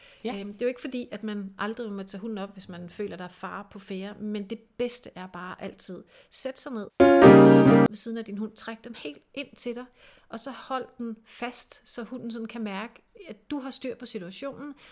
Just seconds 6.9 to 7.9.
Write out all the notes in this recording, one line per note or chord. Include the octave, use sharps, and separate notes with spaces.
C#4 F4
C#3 G3 A#3 D#4 G4
C#3 G3 A#3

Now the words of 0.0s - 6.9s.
Ja. Øhm, det er jo ikke fordi, at man aldrig må tage hunden op, hvis man føler, der er fare på fære, men det bedste er bare altid, sæt sig ned